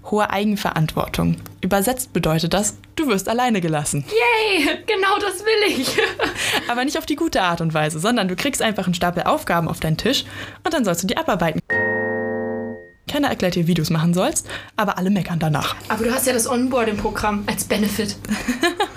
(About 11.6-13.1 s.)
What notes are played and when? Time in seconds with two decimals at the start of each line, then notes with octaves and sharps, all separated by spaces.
11.70 F2 G#2 A#3 A5 A#6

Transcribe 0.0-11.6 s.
hohe Eigenverantwortung. Übersetzt bedeutet das, du wirst alleine gelassen. Yay, genau das will ich. Aber nicht auf die gute Art und Weise, sondern du kriegst einfach einen Stapel Aufgaben auf deinen Tisch und dann sollst du die abarbeiten.